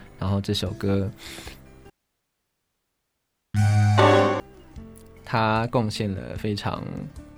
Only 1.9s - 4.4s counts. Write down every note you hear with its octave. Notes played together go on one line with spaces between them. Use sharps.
G#2 F#5 G5
G3 C4 D4 F#4 C#5